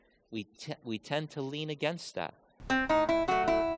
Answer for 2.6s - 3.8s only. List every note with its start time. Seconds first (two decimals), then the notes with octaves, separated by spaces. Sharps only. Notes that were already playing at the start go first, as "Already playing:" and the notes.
2.70 C4
2.89 A2 D#4
3.09 E4
3.28 F#3 A3 F#4
3.48 E4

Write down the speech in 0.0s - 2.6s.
we, t- we tend to lean against that,